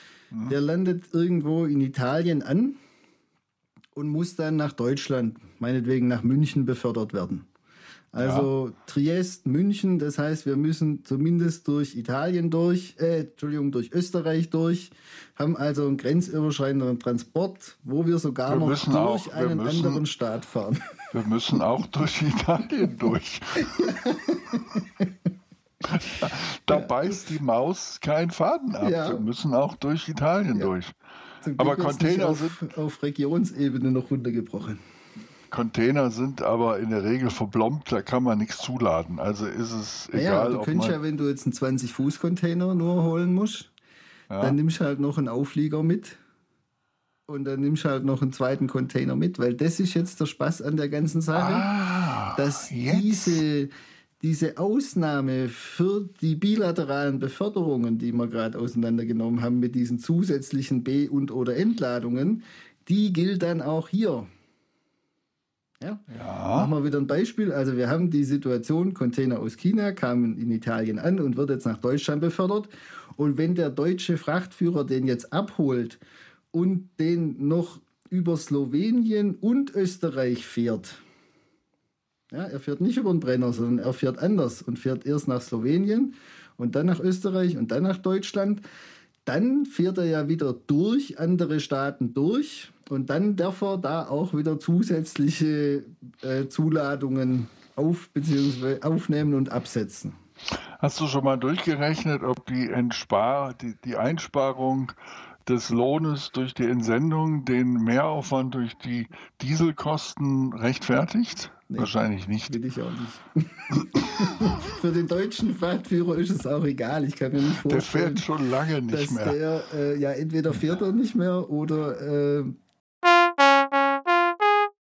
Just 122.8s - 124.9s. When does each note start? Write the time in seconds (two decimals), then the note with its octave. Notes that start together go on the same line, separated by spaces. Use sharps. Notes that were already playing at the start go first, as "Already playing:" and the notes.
123.04 F4
123.38 C#4
123.72 C#4
124.07 F4
124.41 G#4